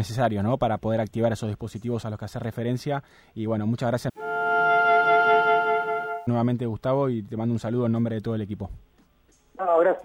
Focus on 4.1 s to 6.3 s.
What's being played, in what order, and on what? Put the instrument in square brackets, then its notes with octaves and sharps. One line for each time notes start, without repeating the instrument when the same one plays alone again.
[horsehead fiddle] A4 F5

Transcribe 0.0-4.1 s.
necesarios ¿no? para poder activar esos dispositivos a los que hace referencia. Y bueno, muchas gracias